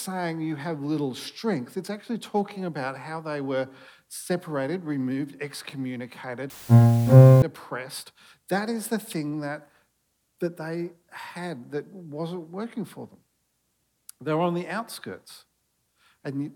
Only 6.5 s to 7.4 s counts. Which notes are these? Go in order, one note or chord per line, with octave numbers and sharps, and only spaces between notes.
A#2
C3